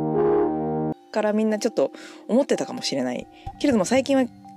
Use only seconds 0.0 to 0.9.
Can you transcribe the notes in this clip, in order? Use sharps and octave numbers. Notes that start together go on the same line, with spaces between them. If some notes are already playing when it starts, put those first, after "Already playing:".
Already playing: D#2 D#3 A#3
F4 G#4